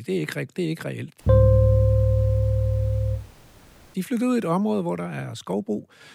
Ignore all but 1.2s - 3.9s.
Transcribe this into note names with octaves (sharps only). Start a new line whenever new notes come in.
C2 G#2 C5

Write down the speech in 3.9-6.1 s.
De flyttede ud i et område, hvor der er skovbrug,